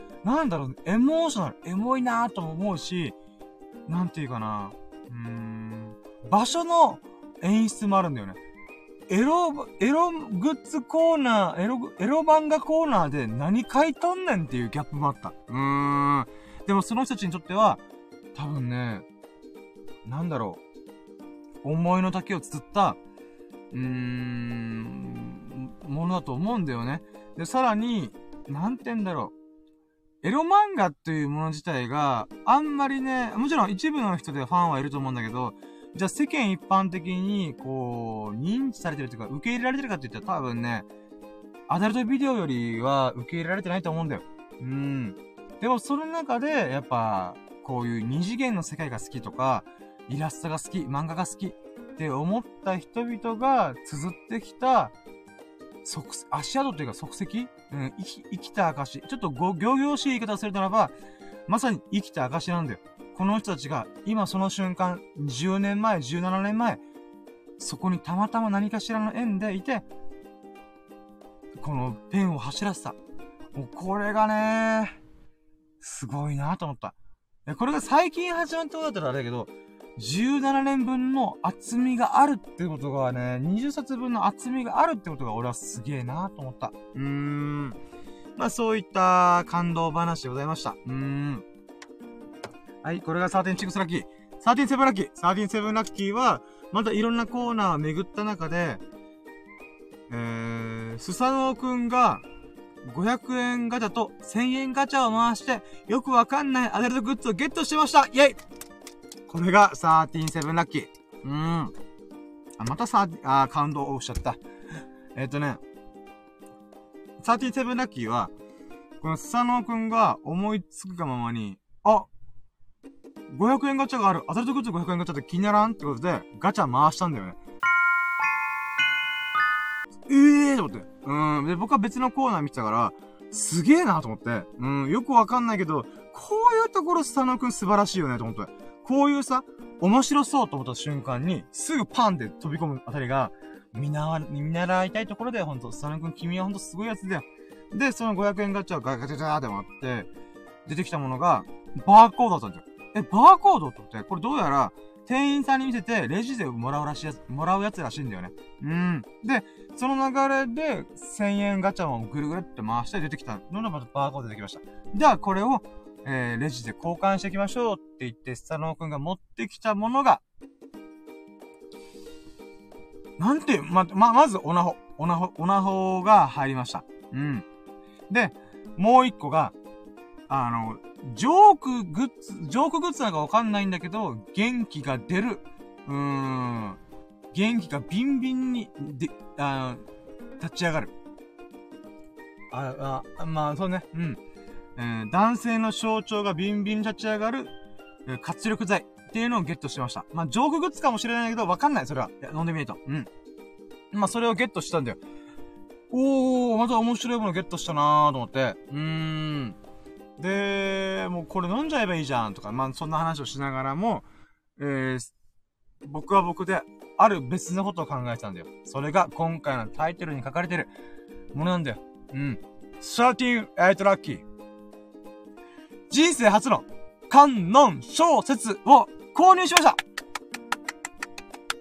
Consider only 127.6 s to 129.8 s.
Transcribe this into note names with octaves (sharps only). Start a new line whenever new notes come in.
C6 F6 A#6 C#7
A5 C#6 A6 C7 D#7
F#6 C7 D#7 F#7
D#6 F#6 A6